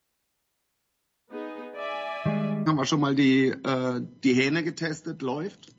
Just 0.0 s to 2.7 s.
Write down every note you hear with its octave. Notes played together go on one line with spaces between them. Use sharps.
B3 D#4 G#4
D5 E5 G#5
D#3 G3 G#3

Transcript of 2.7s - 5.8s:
haben wir schon mal die, äh, die Hähne getestet. Läuft.